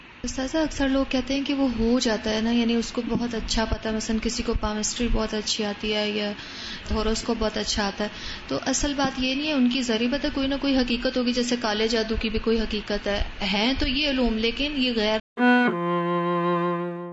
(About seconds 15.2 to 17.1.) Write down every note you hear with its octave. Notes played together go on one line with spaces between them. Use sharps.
B3
F3